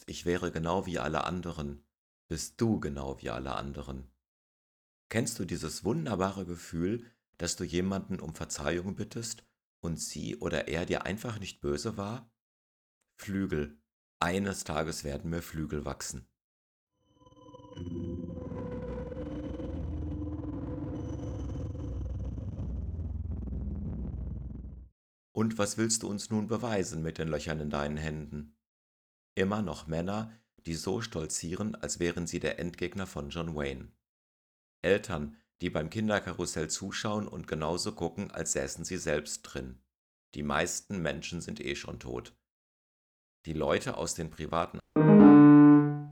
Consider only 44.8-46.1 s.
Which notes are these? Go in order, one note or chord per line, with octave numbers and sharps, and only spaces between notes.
D#3
G#3
D3